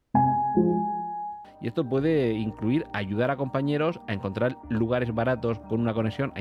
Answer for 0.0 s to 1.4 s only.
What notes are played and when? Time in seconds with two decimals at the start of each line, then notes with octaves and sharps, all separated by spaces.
0.14 C3 G#5
0.54 F3 G#3